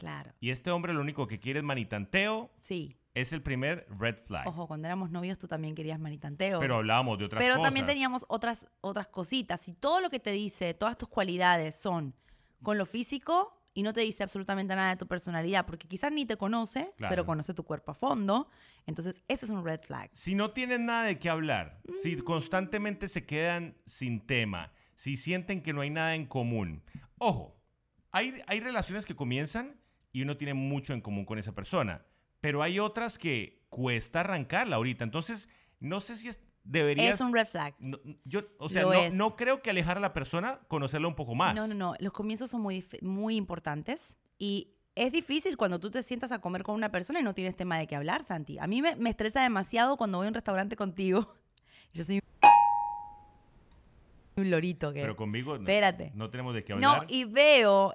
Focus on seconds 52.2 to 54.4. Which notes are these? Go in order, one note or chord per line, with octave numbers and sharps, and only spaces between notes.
G#5 A#5